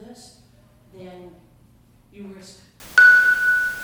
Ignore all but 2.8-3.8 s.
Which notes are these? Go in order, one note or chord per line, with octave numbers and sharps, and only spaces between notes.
F#6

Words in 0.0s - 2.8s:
this, then you risk